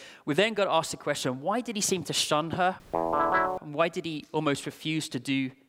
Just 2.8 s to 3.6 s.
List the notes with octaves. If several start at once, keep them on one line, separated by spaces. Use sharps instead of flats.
E2
D3
E4
F#3 E4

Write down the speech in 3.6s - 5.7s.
And why did he almost refuse to do